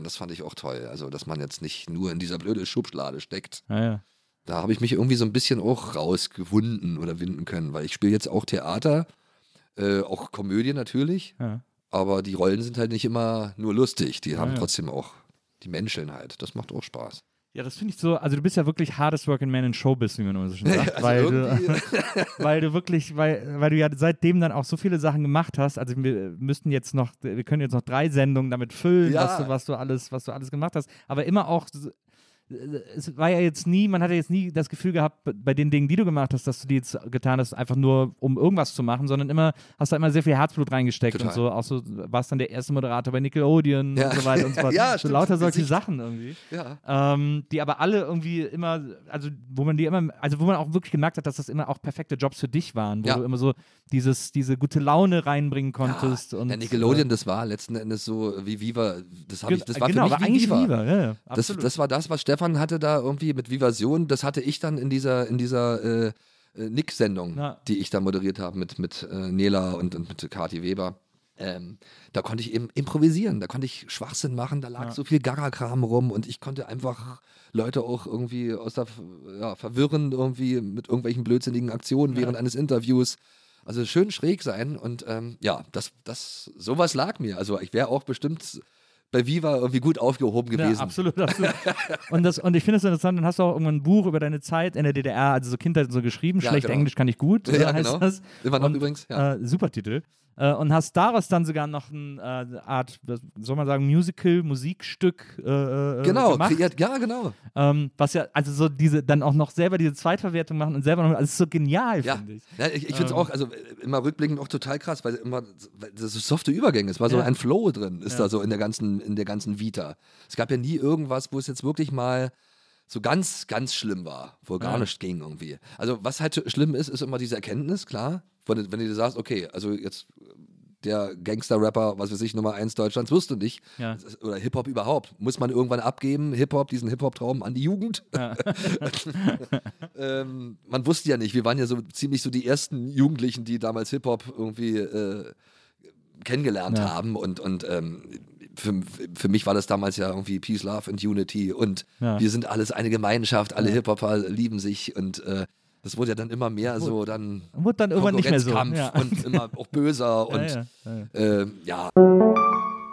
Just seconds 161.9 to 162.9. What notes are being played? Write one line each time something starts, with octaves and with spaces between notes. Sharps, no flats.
F#3
A3
D6
C#6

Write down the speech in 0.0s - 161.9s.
Das fand ich auch toll. Also, dass man jetzt nicht nur in dieser blöde Schubschlade steckt Ja, ja. Da habe ich mich irgendwie so ein bisschen auch rausgewunden oder winden können, weil ich spiele jetzt auch Theater, äh, auch Komödie natürlich, ja. aber die Rollen sind halt nicht immer nur lustig, die haben ja. trotzdem auch, die menscheln halt, das macht auch Spaß. Ja, das finde ich so, also du bist ja wirklich hardest working man in Showbiz, wie man immer so schön sagt. Also weil, du, weil du wirklich, weil, weil du ja seitdem dann auch so viele Sachen gemacht hast. Also wir müssten jetzt noch, wir können jetzt noch drei Sendungen damit füllen, Ja. was, du, was du alles, was du alles gemacht hast. Aber immer auch, es war ja jetzt nie, man hatte jetzt nie das Gefühl gehabt, bei den Dingen, die du gemacht hast, dass du die jetzt getan hast, einfach nur um irgendwas zu machen, sondern immer, hast da immer sehr viel Herzblut reingesteckt Total. und so, auch so, warst dann der erste Moderator bei Nickelodeon Ja. und so weiter und so fort. Ja, so stimmt. lauter solche. Sachen irgendwie Ja. ähm, die aber alle irgendwie immer, also wo man die immer, also wo man auch wirklich gemerkt hat, dass das immer auch perfekte Jobs für dich waren, wo Ja. du immer so dieses, diese gute Laune reinbringen konntest. und, ja, Nickelodeon, das war letzten Endes so wie Viva, das habe ich, das war genau, für mich war wie Viva. Viva, ja, ja, Das, das war das, was Stefan hatte da irgendwie mit Vivasion, das hatte ich dann in dieser, in dieser äh, äh, Nick-Sendung, Ja. die ich da moderiert habe mit, mit äh, Nela und, und mit Kati Weber. Ähm, da konnte ich eben improvisieren, da konnte ich Schwachsinn machen, da lag so viel Gaga-Kram rum und ich konnte einfach Leute auch irgendwie aus der, ja, verwirren irgendwie mit irgendwelchen blödsinnigen Aktionen während eines Interviews. Also schön schräg sein und ähm, ja, das, das, sowas lag mir. Also ich wäre auch bestimmt bei Viva irgendwie gut aufgehoben gewesen. Ja, absolut, absolut. und, das, und ich finde es interessant, dann hast du auch irgendwann ein Buch über deine Zeit in der DDR, also so Kindheit und so geschrieben, Ja, schlecht genau. Englisch kann ich gut, Ja, heißt genau. das. Immer noch und, übrigens, ja. Äh, super Titel. Äh, und hast daraus dann sogar noch eine äh, Art, was soll man sagen, Musical, Musikstück äh, äh, Genau, gemacht. kreiert, ja, genau. Ähm, was ja, also so diese, dann auch noch selber diese Zweitverwertung machen und selber noch, also ist so genial, Ja, finde ich. ja ich, ich finde es Ähm. auch, also äh, immer rückblickend auch total krass, weil immer weil das so softe Übergänge, es war so Ja. ein Flow drin, ist Ja. da so in der ganzen, in der ganzen Vita. Es gab ja nie irgendwas, wo es jetzt wirklich mal so ganz, ganz schlimm war, wo gar Ja. nichts ging irgendwie. Also was halt schlimm ist, ist immer diese Erkenntnis, klar. Wenn du, dir sagst, okay, also jetzt der Gangster-Rapper, was weiß ich, Nummer eins Deutschlands, wirst du nicht. Ja. Oder Hip-Hop überhaupt. Muss man irgendwann abgeben, Hip-Hop, diesen Hip-Hop-Traum an die Jugend. Ja. ähm, man wusste ja nicht, wir waren ja so ziemlich so die ersten Jugendlichen, die damals Hip-Hop irgendwie äh, kennengelernt Ja. haben und, und ähm, für, für mich war das damals ja irgendwie Peace, Love and Unity und wir sind alles eine Gemeinschaft, alle. Hip-Hopper lieben sich und äh, das wurde ja dann immer mehr so dann Wurde dann irgendwann nicht mehr so. Ja. und immer auch böser und ja, ja, ja.